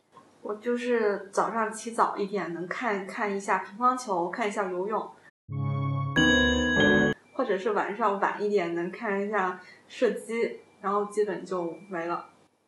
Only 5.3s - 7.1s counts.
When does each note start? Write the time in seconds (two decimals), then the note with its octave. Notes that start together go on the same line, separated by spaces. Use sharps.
5.48 G#2 C#3 C#6
6.16 D2 D#3 B3 C5 G#6 A6 F#7
6.76 G#1 D3 B3 F#4 A#4 G7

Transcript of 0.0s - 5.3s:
我就是早上起早一点能看看一下乒乓球，看一下游泳，